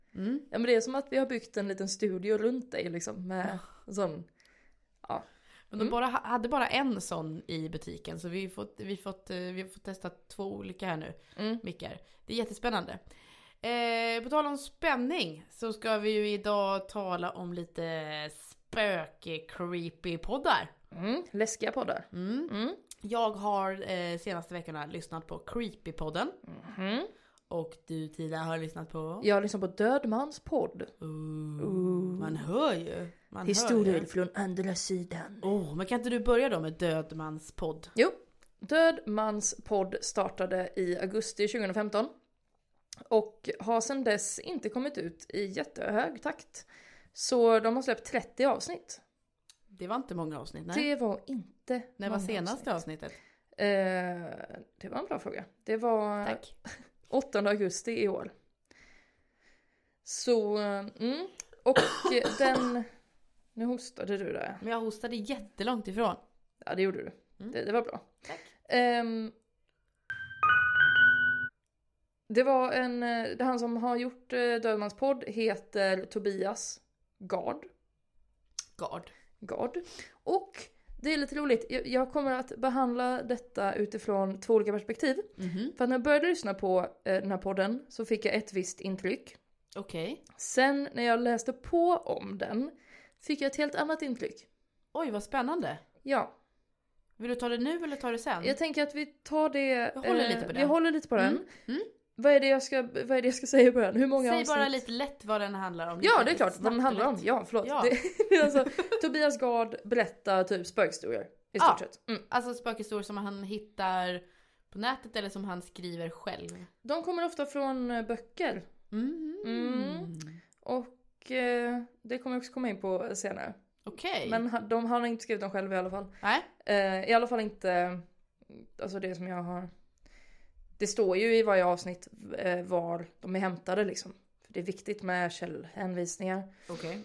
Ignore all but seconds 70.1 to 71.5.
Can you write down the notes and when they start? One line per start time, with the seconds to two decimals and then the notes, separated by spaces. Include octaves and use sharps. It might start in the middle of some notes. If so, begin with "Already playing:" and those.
Already playing: G6
70.43 D#6
70.49 F#6
70.75 F#6
70.80 G6
70.96 F#6